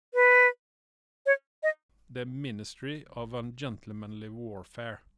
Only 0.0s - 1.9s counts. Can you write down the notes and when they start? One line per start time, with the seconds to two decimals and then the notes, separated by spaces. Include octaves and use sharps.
0.14 B4
1.26 C#5
1.63 D#5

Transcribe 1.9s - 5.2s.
Det er 'Ministry of Ungentlemanly Warfare'.